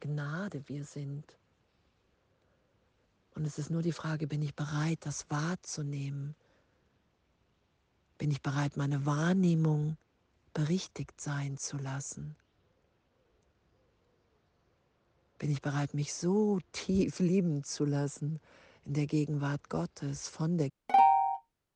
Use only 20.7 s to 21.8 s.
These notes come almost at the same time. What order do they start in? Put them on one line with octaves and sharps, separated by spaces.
F#5 G5 A#5